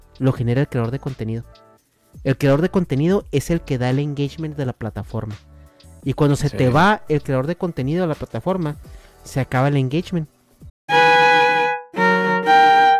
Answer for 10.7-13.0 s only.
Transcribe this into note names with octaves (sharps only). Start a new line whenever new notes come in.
B4 G#5
F#3 A#4
A#4 G5